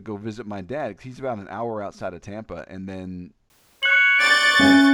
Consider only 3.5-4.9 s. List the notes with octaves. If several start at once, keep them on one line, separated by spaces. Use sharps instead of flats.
C#5 F#6 F#7
D5 C#6 G6 A6
C#4 E5